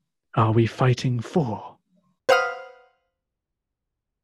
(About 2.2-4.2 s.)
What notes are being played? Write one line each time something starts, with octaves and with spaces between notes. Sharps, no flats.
B4 C5 F5 F#5 D#6 F6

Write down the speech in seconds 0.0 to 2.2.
are we fighting for?